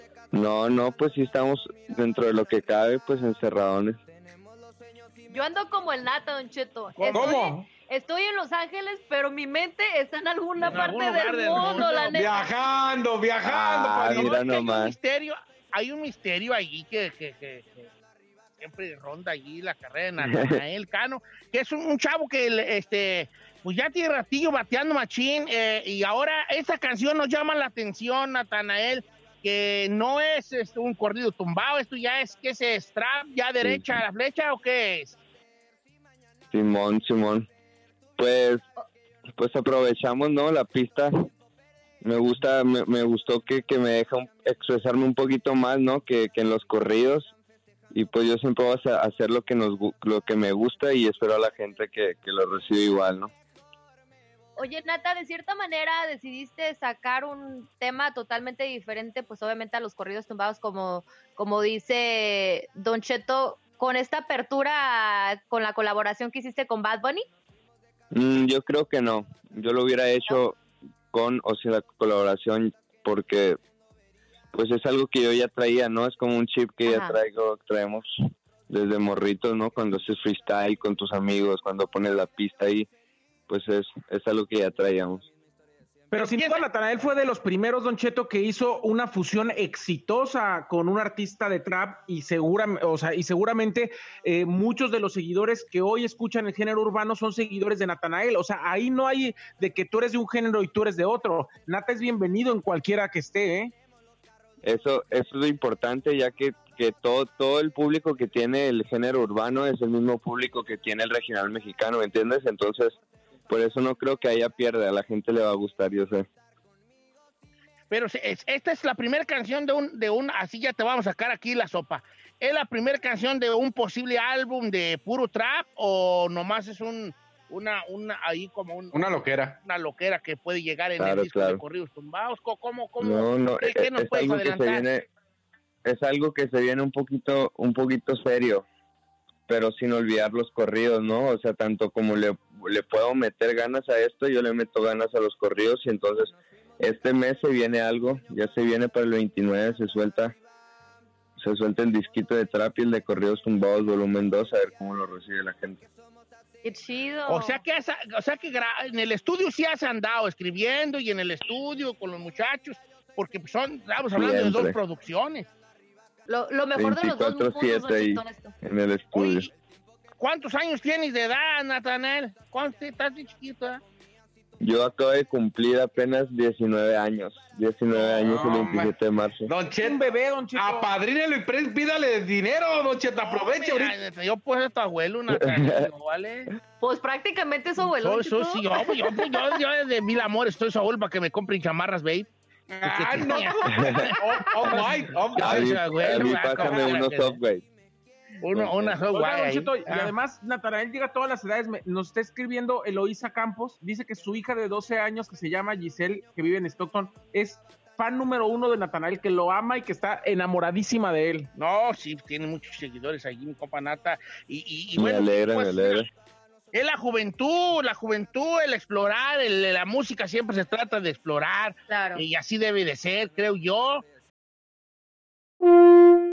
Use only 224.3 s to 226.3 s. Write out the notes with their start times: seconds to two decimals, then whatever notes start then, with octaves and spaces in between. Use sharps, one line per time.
225.63 F4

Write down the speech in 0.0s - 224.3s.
No, no, pues sí estamos dentro de lo que cabe, pues encerradones. Yo ando como el nata, Don Cheto. ¿Cómo? Estoy, estoy en Los Ángeles, pero mi mente está en alguna En parte del del mundo, mundo. la neta. Viajando, viajando. Ah, mira hay un misterio, hay un misterio allí que, que- que- que siempre ronda allí la carrera de Natanael Cano, que es un, un chavo que le- este pues ya tiene ratillo bateando machín eh, y ahora esta canción nos llama la atención, Natanael, que no es este, un corrido tumbado, esto ya es que se strap ya derecha a la flecha o qué es? Simón, Simón. Pues, pues aprovechamos, ¿no? La pista. Me gusta, me, gustó que, que me deja expresarme un poquito más, ¿no? Que, que en los corridos. Y pues yo siempre voy a hacer lo que nos lo que me gusta y espero a la gente que, que lo reciba igual, ¿no? Oye, Nata, de cierta manera decidiste sacar un tema totalmente diferente, pues obviamente a los corridos tumbados, como, como dice Don Cheto, con esta apertura, con la colaboración que hiciste con Bad Bunny. Mm, yo creo que no. Yo lo hubiera hecho con o sin la colaboración porque pues es algo que yo ya traía, ¿no? Es como un chip que ya traigo, traemos desde morritos, ¿no? Cuando haces freestyle con tus amigos, cuando pones la pista ahí, pues es, es algo que ya traíamos. Pero sin duda, Natanael fue de los primeros, Don Cheto, que hizo una fusión exitosa con un artista de trap y, segura, o sea, y seguramente eh, muchos de los seguidores que hoy escuchan el género urbano son seguidores de Natanael. O sea, ahí no hay de que tú eres de un género y tú eres de otro. Nata es bienvenido en cualquiera que esté, ¿eh? Eso, eso es lo importante, ya que, que todo, todo el público que tiene el género urbano es el mismo público que tiene el regional mexicano, ¿me entiendes? Entonces, por eso no creo que haya pierde, a la gente le va a gustar, yo sé. Pero es- esta es la primera canción de un, de un, así ya te vamos a sacar aquí la sopa. ¿Es la primera canción de un posible álbum de puro trap o nomás es un, una, una, ahí como un, una loquera. Una loquera que puede llegar en Claro, el disco claro. de corridos tumbados. ¿Cómo, cómo, cómo? No, no, ¿Qué, es, qué nos es puedes algo que se viene, es algo que se viene un poquito, un poquito serio, pero sin olvidar los corridos, ¿no? O sea, tanto como le, le puedo meter ganas a esto, yo le meto ganas a los corridos y entonces este mes se viene algo, ya se viene para el 29, se suelta, se suelta el disquito de trap y el de corridos tumbados volumen 2, a ver cómo lo recibe la gente. Qué chido. O sea que, has- o sea que gra- en el estudio sí has andado escribiendo y en el estudio con los muchachos, porque son, estamos hablando de dos producciones. Lo, lo mejor de los dos 24/7 mundos, ahí en el estudio. Oye, ¿cuántos años tienes de edad, Natanel? ¿Cuántos estás de chiquito? eh? Yo acabo de cumplir apenas 19 años, 19 años el No, 27 de marzo. Don Cheto. Un bebé, Don Cheto. Apadrínelo y pídale dinero, Don Cheto. Aproveche ahorita. Yo pues a tu abuelo, ¿no ¿vale? Pues prácticamente su abuelo. Soy, soy, sí, yo, yo, pues, yo, yo de mil amores estoy su abuelo para que me compren chamarras, babe. Ah, no. Oh, oh, white, oh, A mí, a mí ah, pásame unos software. Uno, una software y Ah. además Natanael llega a todas las edades. Me- nos está escribiendo Eloísa Campos. Dice que su hija de 12 años, que se llama Giselle, que vive en Stockton, es fan número uno de Natanael, que lo ama y que está enamoradísima de él. No, sí, tiene muchos seguidores allí, mi compa Nata. Y, y, y Me bueno, alegra, pues, me alegra. Es la juventud, la juventud, el explorar, el- la música siempre se trata de explorar. Claro. Y así debe de ser, creo yo.